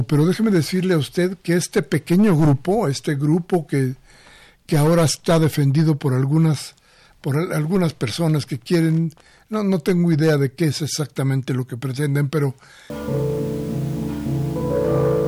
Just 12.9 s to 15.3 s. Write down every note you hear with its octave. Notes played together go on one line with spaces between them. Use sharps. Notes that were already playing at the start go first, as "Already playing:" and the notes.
Already playing: D2 B4 D5
C#3 E3 A4 C#5
D2
C#3 E3
D2
C#3 E3
D2 B4
A4 C#5
C#3 E3 B4 D5
A4 C#5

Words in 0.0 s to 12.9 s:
pero déjeme decirle a usted que este pequeño grupo, este grupo que, que ahora está defendido por algunas por algunas personas que quieren, no, no tengo idea de qué es exactamente lo que pretenden, pero